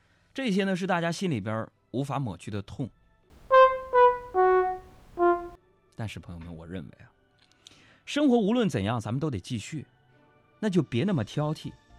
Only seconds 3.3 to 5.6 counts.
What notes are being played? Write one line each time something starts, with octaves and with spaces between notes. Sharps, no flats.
C5
B4
F#4
F4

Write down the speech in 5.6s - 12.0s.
但是朋友们，我认为啊，生活无论怎样，咱们都得继续，那就别那么挑剔。